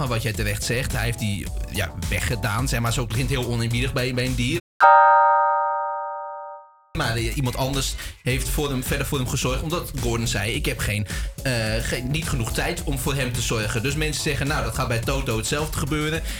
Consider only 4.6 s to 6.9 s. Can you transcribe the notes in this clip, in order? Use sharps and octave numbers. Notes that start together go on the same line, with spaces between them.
D5 G5 A#5 D#6 F6 G6